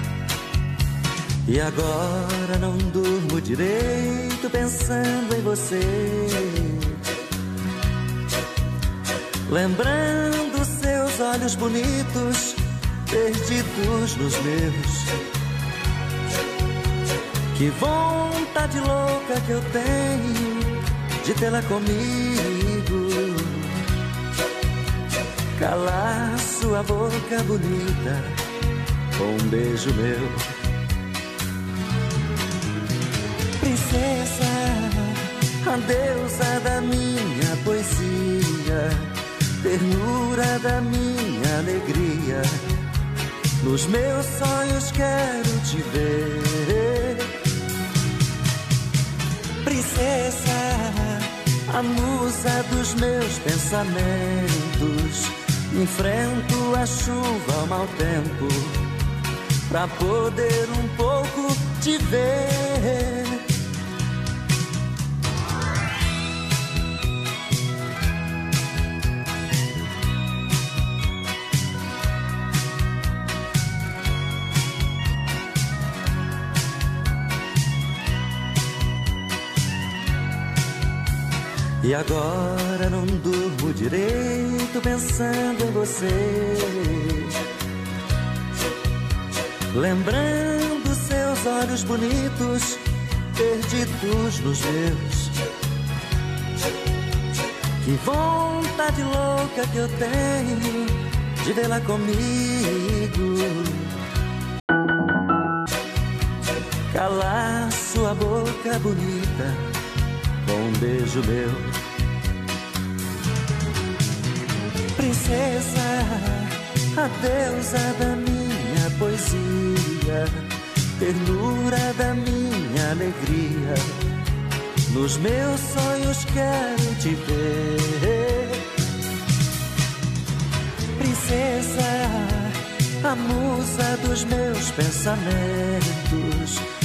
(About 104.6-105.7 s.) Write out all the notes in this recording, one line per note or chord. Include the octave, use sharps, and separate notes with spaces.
E3 F#6
E3 F#6
F#2
F#6
F#2
E3 E6
E3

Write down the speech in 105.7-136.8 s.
Calar sua boca bonita com um beijo meu. Princesa, a deusa da minha poesia, ternura da minha alegria. Nos meus sonhos quero te ver, princesa, a musa dos meus pensamentos.